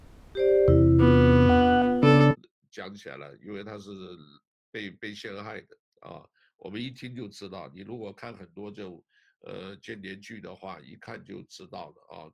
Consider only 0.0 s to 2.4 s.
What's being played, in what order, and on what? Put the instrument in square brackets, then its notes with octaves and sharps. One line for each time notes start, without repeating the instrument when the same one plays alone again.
[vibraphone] G4 C5 D5
[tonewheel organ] E2 C3 [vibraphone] E4
[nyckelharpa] B3 [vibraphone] D4 F4
[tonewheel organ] F#5
[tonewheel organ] C#3 D4 [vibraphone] B3 [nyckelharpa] A4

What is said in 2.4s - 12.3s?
讲起来了，因为他是被被陷害的啊。我们一听就知道，你如果看很多这种，呃，间谍剧的话，一看就知道了啊。